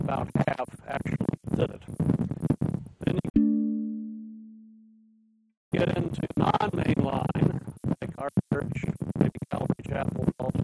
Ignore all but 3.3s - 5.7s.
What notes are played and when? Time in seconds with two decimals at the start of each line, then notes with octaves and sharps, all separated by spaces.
3.36 A3 D4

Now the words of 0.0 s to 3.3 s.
about half, actually did it. Then you